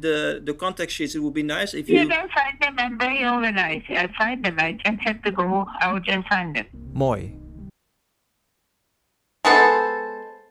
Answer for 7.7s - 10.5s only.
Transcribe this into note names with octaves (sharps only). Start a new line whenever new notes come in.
G#3 B3 A4 C5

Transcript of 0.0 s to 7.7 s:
the, the contact sheets, it would be nice if You can find them. I'm very organized. I find them. I just have to go out and find them. Mooi.